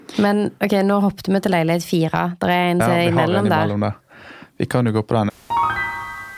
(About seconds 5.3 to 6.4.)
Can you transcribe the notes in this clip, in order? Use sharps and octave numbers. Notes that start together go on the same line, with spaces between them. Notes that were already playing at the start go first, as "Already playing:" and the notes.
A#5
C#6
D#6
G6
B6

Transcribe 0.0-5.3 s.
Men ok, nå hoppet vi til leilighet fire. Der er en Ja, vi er har imellom en der. imellom der. Vi kan jo gå på den.